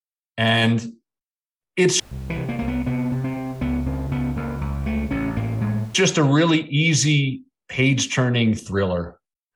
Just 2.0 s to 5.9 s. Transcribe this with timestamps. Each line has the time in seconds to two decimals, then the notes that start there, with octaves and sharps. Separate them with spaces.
2.11 C2
2.30 E3
2.37 C3
2.49 A#3
2.59 C2 A#3
2.68 B3
2.86 C3 B3
3.11 C3
3.24 C4
3.36 C3
3.61 C#2 B3
3.86 C#3 C4
4.11 C#2 B3
4.36 C#2 A#3
4.61 C#2
4.86 C#3 A3
5.11 A1 C#4
5.37 A2 A#3
5.61 A2 G#3